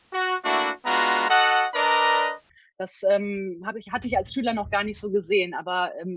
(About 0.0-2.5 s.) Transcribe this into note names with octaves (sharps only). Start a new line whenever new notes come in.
F#4
A3 A#3 D4 E4 F#4
G#3 B3 D4 F4 F#4 A#5
F#4 A4 D#5 F#5
D4 A#4 B4 D5 D#5 A#5